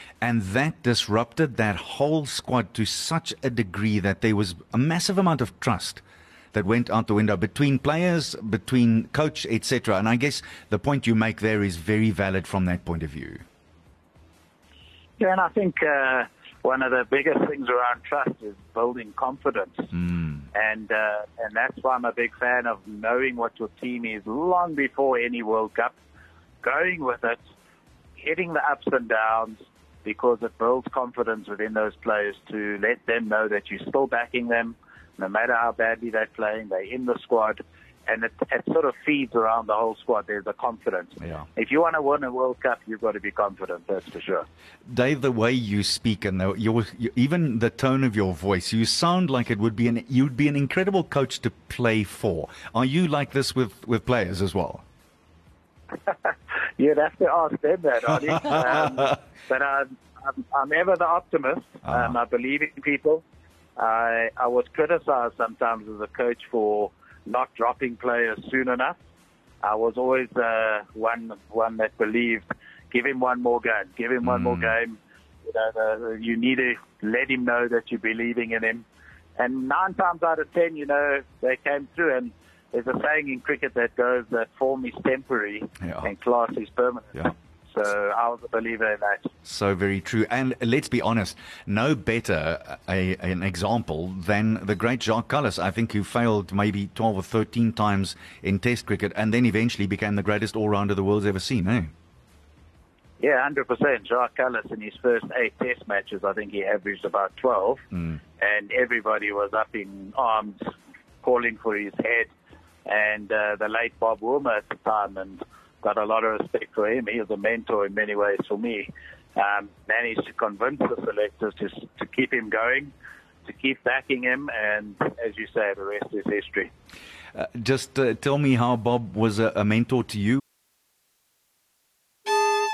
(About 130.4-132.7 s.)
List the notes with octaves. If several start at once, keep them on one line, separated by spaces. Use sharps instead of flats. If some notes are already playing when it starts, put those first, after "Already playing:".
G#4 A5